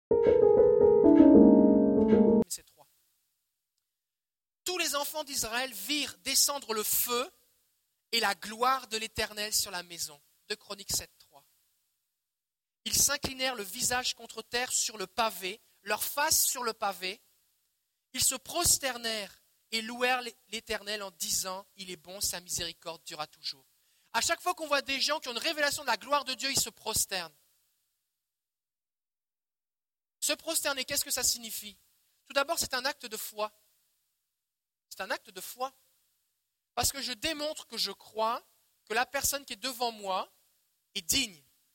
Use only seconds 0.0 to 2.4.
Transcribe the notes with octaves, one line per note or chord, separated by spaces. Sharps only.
G#4 A#4
A4 B4
G#4 A#4
A4 B4
G#4 A#4
D4 E4
C#4 D#4
G#3 A#3
A3
G#3 A#3
A#3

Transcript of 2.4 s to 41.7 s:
mais c'est 3. Tous les enfants d'Israël virent descendre le feu et la gloire de l'Éternel sur la maison. De Chroniques 7, 3. Ils s'inclinèrent le visage contre terre sur le pavé, leur face sur le pavé. Ils se prosternèrent et louèrent l'Éternel en disant Il est bon, sa miséricorde durera toujours. À chaque fois qu'on voit des gens qui ont une révélation de la gloire de Dieu, ils se prosternent. Se prosterner, qu'est-ce que ça signifie? Tout d'abord, c'est un acte de foi. C'est un acte de foi. Parce que je démontre que je crois que la personne qui est devant moi est digne,